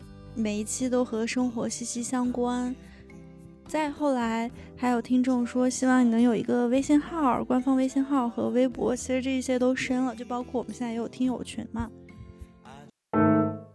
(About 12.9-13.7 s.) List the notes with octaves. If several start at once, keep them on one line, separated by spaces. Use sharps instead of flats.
G#2 D#3 A3 A4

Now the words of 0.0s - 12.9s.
每一期都和生活息息相关。再后来，还有听众说希望你能有一个微信号、官方微信号和微博。其实这一些都深了，就包括我们现在也有听友群嘛。